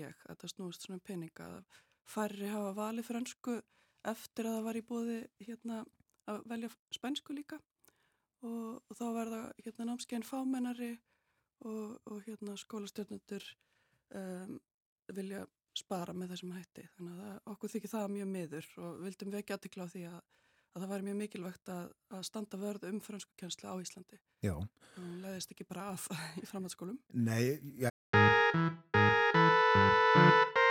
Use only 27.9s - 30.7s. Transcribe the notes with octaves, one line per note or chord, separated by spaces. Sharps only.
G#2 G#4 A#4
E3
G#2 G#4 A#4
E3 A4 B4
G2
D3 F3
A#4 C5